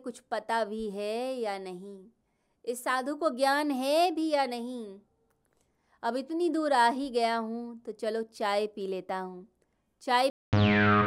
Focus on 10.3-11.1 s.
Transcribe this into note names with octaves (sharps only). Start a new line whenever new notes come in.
G#2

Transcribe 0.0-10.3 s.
कुछ पता भी है या नहीं? इस साधु को ज्ञान है भी या नहीं? अब इतनी दूर आ ही गया हूँ तो चलो चाय पी लेता हूँ। चाय